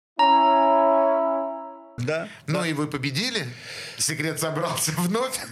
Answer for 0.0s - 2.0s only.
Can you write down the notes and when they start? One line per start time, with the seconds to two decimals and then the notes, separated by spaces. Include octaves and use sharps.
0.19 C#4 E4 A#5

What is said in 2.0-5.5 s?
Да. Ну да. и вы победили? Секрет собрался вновь?